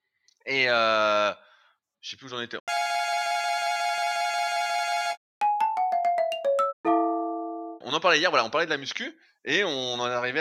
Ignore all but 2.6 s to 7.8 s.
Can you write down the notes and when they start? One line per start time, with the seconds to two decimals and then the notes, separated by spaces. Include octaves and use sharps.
2.68 F5 G#5 C#7
5.41 G#5
5.61 A5
5.77 F#5
5.92 F5
6.05 F5
6.18 E5
6.32 F7
6.45 C#5
6.59 E6
6.85 E4 A4 E5 F5 A5 D6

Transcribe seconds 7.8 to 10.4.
On en parlait hier, voilà, on parlait de la muscu et on en est arrivé